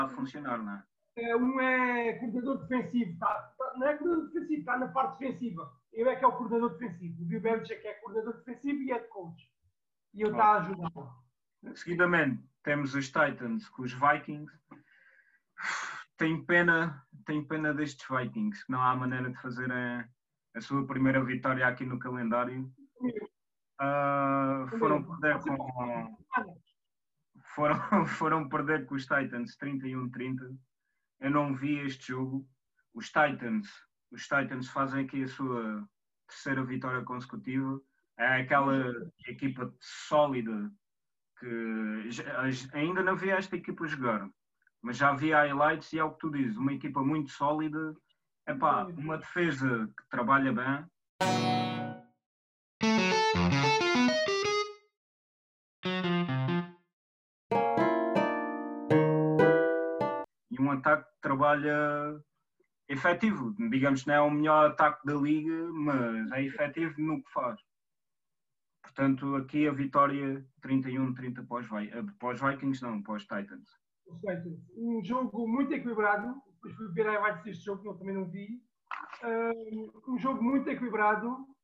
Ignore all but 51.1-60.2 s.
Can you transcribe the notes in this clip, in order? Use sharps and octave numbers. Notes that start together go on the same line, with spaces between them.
A#2 D3 E3 F#3
A3
F#3
A4
F2
C#3
A4
F4
B3
D#5
G4
G#4
F#3
F3
C3
F3
A#3 C#4
E4 F4
D4 D#4 D5
D#3 C#5
E4 G4 B4
D4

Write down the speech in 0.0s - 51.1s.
a funcionar, não é? é um é coordenador defensivo, tá, tá, não é coordenador defensivo, está na parte defensiva eu é que é o coordenador defensivo. O Bill Belichick é que é coordenador defensivo e é de coach. E eu está a ajudá-lo. Seguidamente, temos os Titans com os Vikings. Tenho pena, tenho pena destes Vikings, que não há maneira de fazer a, a sua primeira vitória aqui no calendário. Uh, foram perder com foram, foram perder com os Titans 31-30. Eu não vi este jogo. Os Titans os Titans fazem aqui a sua terceira vitória consecutiva. É aquela equipa sólida que ainda não vi esta equipa jogar, mas já vi highlights e é o que tu dizes, uma equipa muito sólida, epá, uma defesa que trabalha bem